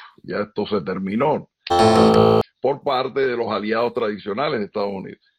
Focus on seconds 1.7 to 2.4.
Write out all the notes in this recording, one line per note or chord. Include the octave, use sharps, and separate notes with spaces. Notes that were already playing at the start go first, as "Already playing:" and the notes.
Already playing: F2 C4
A2
A1
A1